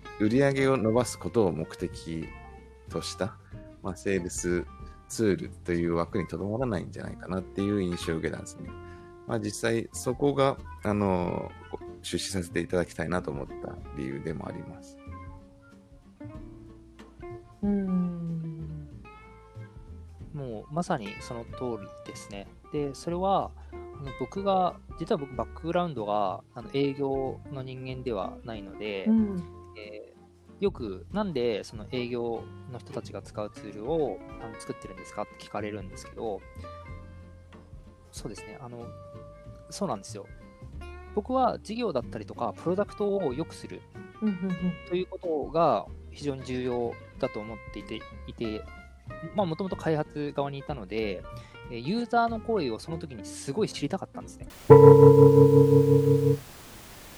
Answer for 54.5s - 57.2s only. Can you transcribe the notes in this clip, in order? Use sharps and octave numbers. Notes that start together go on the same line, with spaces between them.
G#2 C#3 C#4 A4 A#4 B5